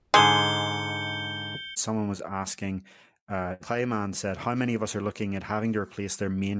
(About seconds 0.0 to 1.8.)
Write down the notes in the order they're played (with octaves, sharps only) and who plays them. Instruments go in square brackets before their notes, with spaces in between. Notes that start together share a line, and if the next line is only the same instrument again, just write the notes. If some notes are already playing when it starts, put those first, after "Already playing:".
[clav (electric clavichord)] G#2 D3 G#4 [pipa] G#3 [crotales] G6 C#7 G7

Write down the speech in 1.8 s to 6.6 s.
Someone was asking. Uh, Clayman said, "How many of us are looking at having to replace their main